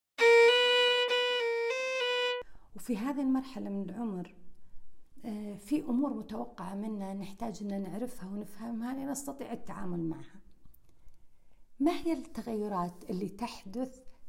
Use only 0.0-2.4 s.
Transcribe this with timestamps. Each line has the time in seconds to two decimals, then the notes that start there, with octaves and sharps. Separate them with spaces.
0.19 A#4
0.48 B4
1.09 B4
1.39 A#4
1.70 C5
2.00 B4